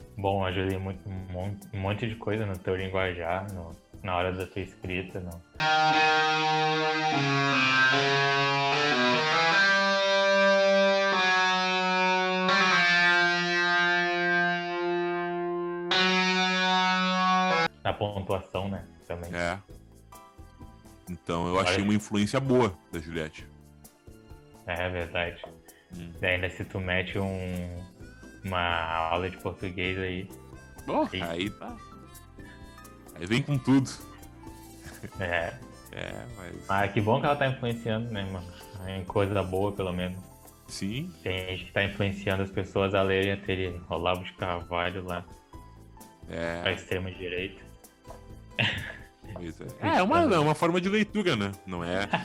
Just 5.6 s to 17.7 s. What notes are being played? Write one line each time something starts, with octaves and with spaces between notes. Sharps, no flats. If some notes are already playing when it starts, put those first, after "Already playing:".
Already playing: D#3
D#3
C#3
C3
C#3
D3
B2
D#3
E3
G3
F#3
G3
F#3
F3
F#3
E3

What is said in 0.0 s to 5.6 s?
bom, ajuda em muito, um monte de coisa no teu linguajar, no, na hora da tua escrita, no,